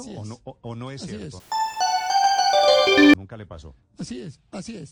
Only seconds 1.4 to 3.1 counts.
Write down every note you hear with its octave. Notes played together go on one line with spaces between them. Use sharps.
A5
F#5
G5
G5
F#5
D5
D5
C5
G4
D4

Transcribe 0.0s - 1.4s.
O no, o, no, es cierto?